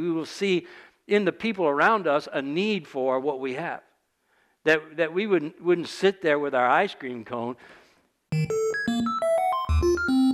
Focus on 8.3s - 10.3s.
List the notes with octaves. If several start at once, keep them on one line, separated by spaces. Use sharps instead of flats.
D#3
A4
G#6
A#3
E6
E5
F#5
C6
D#2
F4
F6
C4